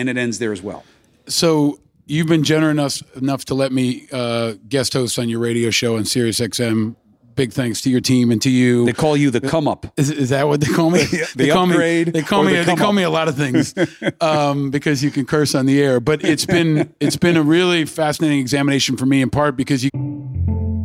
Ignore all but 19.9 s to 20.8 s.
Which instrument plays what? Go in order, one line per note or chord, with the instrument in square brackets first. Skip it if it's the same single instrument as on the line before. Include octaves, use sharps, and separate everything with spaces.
[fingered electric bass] C3 D4
F2
A3